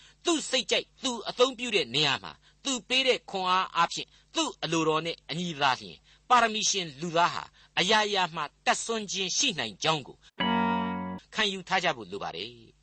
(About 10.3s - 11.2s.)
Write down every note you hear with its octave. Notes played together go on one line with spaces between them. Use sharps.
F#2 A#3 C#5 B5